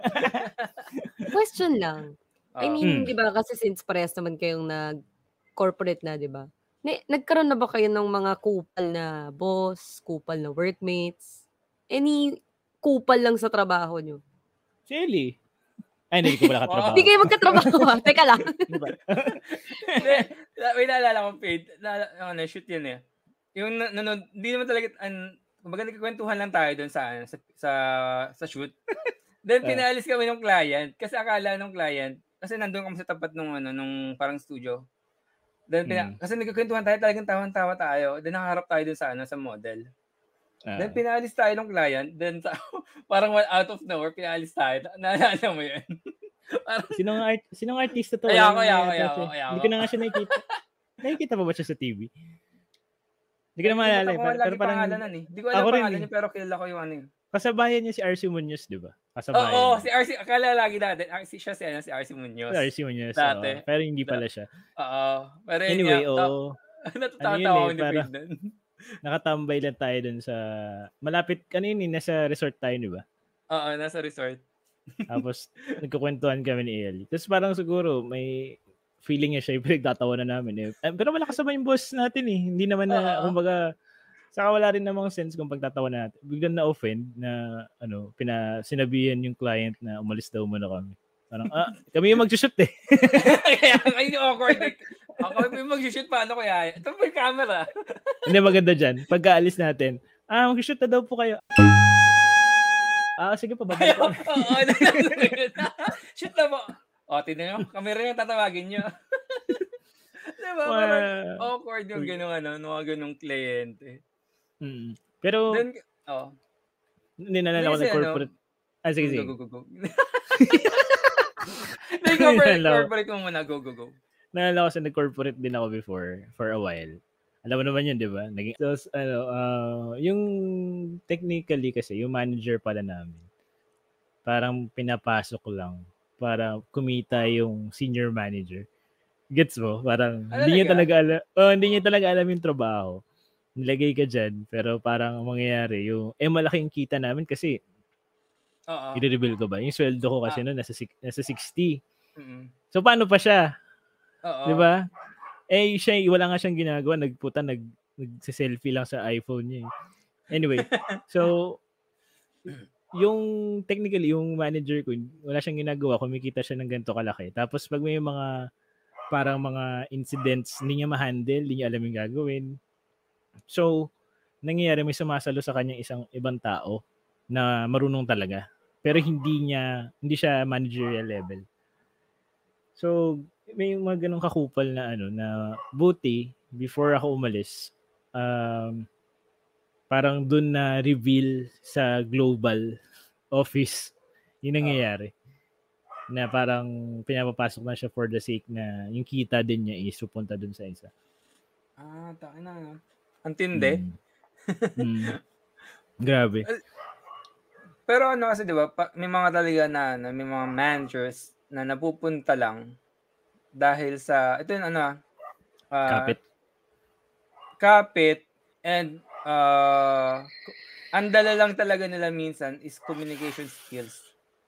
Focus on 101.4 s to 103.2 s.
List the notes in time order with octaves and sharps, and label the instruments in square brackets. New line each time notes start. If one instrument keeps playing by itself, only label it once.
[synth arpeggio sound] G#2 E6 E7 [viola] G#5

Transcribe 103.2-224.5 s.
Ah, sige pa, babalik ko. Oo, shoot na po. O, tinan nyo, rin yung tatawagin nyo. diba? Parang awkward yung ganung ano, mga ganung kliyente. Mm. Pero, Then, oh. Hindi na lang ako ng corporate. Ano, ah, sige, sige. Go, go, go. May corporate, corporate mo muna. Go, go, go naalala ko sa nag-corporate din ako before for a while. Alam mo naman yun, di ba? Naging, so, ano, uh, yung technically kasi, yung manager pala namin, parang pinapasok lang para kumita yung senior manager. Gets mo? Parang ano hindi niya talaga alam, oh, hindi niya talaga alam yung trabaho. Nilagay ka dyan, pero parang mangyayari, yung, eh malaking kita namin kasi, Oo. i-reveal ko ba? Yung sweldo ko kasi ah. no, nasa, nasa 60. Mm-hmm. So, paano pa siya? Oo. 'Di ba? Eh siya wala nga siyang ginagawa, nagputa nag nagse-selfie lang sa iPhone niya. Eh. Anyway, so yung technically yung manager ko wala siyang ginagawa, kumikita siya ng ganito kalaki. Tapos pag may mga parang mga incidents hindi niya ma-handle, hindi niya alam yung gagawin. So, nangyayari may sumasalo sa kanya isang ibang tao na marunong talaga. Pero hindi niya hindi siya managerial level. So, may mga ganong kakupal na ano na buti before ako umalis um parang doon na reveal sa global office yung nangyayari. na parang pinapapasok na siya for the sake na yung kita din niya is pupunta dun sa isa. Ah, takin na. Ang tindi. Mm. Mm. Grabe. Pero ano kasi 'di ba, may mga talaga na, na may mga managers na napupunta lang dahil sa ito yung ano ah, Kapit. kapit and uh, ang dala lang talaga nila minsan is communication skills.